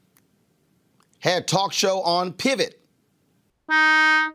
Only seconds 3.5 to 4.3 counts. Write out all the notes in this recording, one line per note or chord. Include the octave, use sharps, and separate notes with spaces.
D#4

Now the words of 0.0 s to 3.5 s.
Had talk show on Pivot,